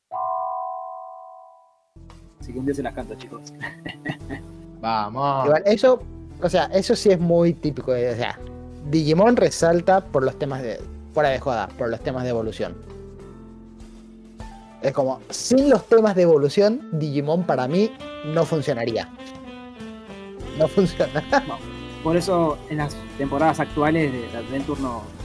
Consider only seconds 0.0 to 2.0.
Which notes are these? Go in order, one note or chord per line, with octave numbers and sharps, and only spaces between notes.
E5 F#5 G5 B5 C6 D6